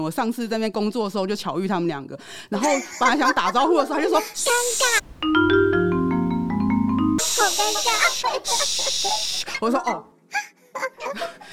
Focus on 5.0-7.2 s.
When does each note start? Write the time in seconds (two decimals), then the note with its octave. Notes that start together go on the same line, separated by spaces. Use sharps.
5.23 D#4
5.35 G2 F4
5.50 G4
5.53 F4
5.73 F3 F4
5.92 C4
6.11 F3 A#3
6.31 A#3
6.50 G2 G#3
6.60 C4
6.70 A#3
6.88 G2 C4
6.99 D#4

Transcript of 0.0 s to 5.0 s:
我上次在那边工作的时候，就巧遇他们两个，然后本来想打招呼的时候，他就说 尴尬，